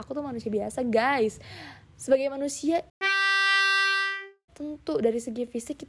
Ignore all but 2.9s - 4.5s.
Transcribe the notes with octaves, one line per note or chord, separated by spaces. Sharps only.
G4